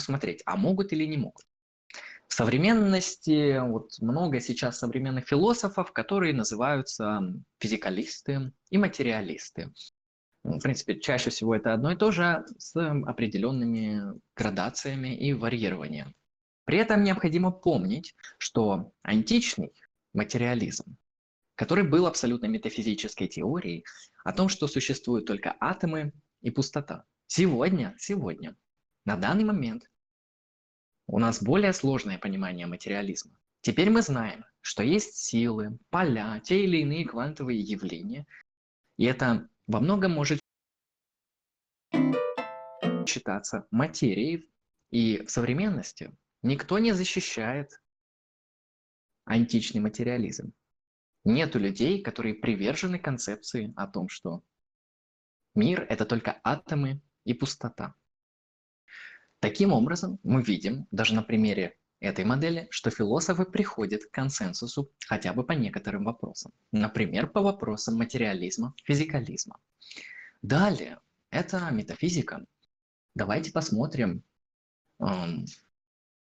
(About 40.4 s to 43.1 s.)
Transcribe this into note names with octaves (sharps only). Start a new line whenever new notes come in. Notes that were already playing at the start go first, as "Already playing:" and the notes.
D#3 C4 D4 E4
A#4 B4 D5
C5 E5 A5
F3 A#3 B3 A4 C#5 D#5